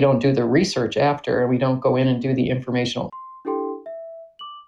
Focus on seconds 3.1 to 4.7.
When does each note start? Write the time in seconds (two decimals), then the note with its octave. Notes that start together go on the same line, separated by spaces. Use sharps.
3.12 C6
3.45 D4 E4 G4 A4 G5 C6
3.86 E5
4.39 D6 F#7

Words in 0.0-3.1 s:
don't do the research after and we don't go in and do the informational